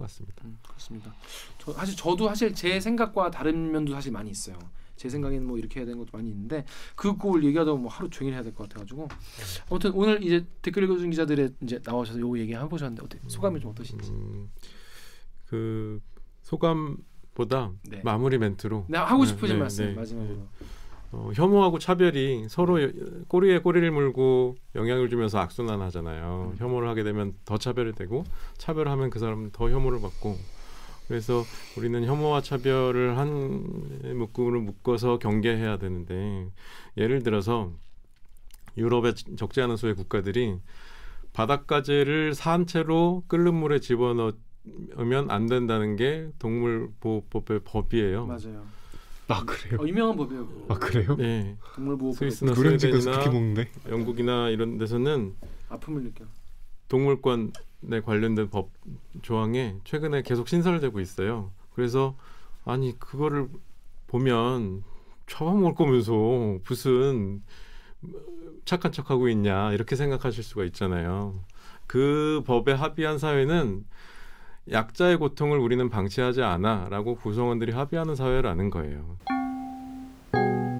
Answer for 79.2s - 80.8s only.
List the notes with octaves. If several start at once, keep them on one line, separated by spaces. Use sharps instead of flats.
C4 G5
B2 G3 F#4 G#4 G5 G#6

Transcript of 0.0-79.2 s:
같습니다. 음, 그렇습니다. 저, 사실 저도 사실 제 생각과 다른 면도 사실 많이 있어요. 제 생각에는 뭐 이렇게 해야 되는 것도 많이 있는데 그걸 얘기하다 보면 뭐 하루 종일 해야 될것 같아가지고 아무튼 오늘 이제 댓글 읽어준 기자들의 이제 나오셔서 요거 얘기 해보셨는데 어때 소감이 좀 어떠신지? 음, 그 소감보다 네. 마무리 멘트로 네 하고 네, 싶으신 네, 말씀 네. 마지막으로. 어, 혐오하고 차별이 서로 여- 꼬리에 꼬리를 물고 영향을 주면서 악순환하잖아요. 음. 혐오를 하게 되면 더 차별이 되고 차별하면 그 사람은 더 혐오를 받고 그래서 우리는 혐오와 차별을 한 묶음으로 묶어서 경계해야 되는데 예를 들어서 유럽의 적지 않은 수의 국가들이 바닷가재를 산 채로 끓는 물에 집어넣으면 안 된다는 게 동물보호법의 법이에요. 맞아요. 아 그래요? 어, 유명한 법이에요. 그거. 아 그래요? 네. 동물보호 스위스나 스웨덴이나? 영국이나 이런 데서는 아픔을 느껴. 동물권에 관련된 법 조항에 최근에 계속 신설되고 있어요. 그래서 아니 그거를 보면 처먹을 거면서 무슨 착한 척하고 있냐 이렇게 생각하실 수가 있잖아요. 그 법에 합의한 사회는 약자의 고통을 우리는 방치하지 않아라고 구성원들이 합의하는 사회라는 거예요.